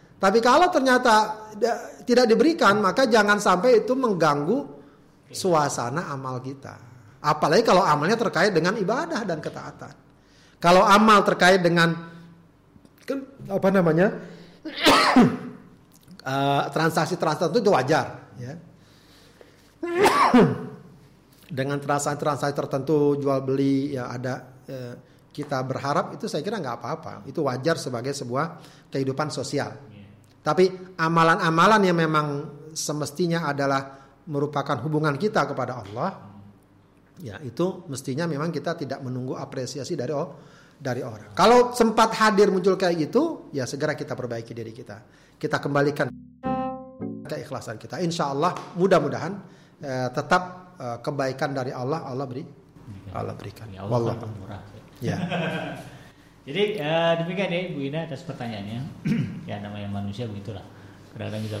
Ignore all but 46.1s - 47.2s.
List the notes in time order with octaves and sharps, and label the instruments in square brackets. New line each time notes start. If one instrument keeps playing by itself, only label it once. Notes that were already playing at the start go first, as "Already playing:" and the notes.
Already playing: [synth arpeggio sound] D2 C#3 F3 G#3 B3
[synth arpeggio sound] D2 C#3 F3 G#3 B3 [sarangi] C4
[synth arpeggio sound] A2 F3 A3 C#4 F#4